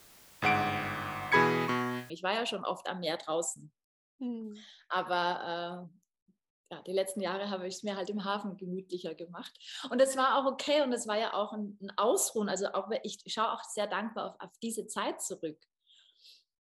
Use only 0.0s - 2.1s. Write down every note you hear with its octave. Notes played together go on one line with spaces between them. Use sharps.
G1 G#2 F#5 D7
B2 E3 G#4 B5 G#6 C#7
B2 C#6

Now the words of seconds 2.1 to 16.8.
Ich war ja schon oft am Meer draußen. Hm. Aber äh, ja, die letzten Jahre habe ich es mir halt im Hafen gemütlicher gemacht. Und es war auch okay und es war ja auch ein, ein Ausruhen. Also auch ich schaue auch sehr dankbar auf, auf diese Zeit zurück.